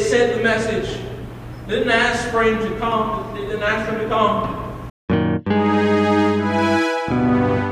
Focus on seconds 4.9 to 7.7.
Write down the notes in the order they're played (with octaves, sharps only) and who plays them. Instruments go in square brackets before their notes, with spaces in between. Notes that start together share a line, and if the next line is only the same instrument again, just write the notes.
[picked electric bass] F#2 A#2 D#3
[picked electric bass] G2 G#3 [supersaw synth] D#4 G#4
[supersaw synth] E4 B4 G#5
[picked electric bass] D1 B2 [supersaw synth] G2 B3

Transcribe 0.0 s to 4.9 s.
sent the message, didn't ask for him to come, they didn't ask him to come,